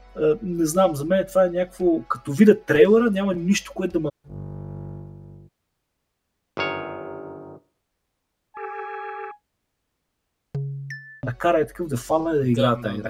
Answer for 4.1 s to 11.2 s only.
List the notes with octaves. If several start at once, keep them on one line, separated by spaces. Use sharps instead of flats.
G1
G1 F#2 D#3 C#5
G4 A4 G#5
C#3
A6